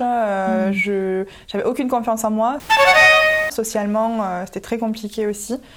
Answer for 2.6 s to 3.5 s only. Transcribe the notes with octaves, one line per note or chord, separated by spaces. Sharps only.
A5
C#5
F#5
D#5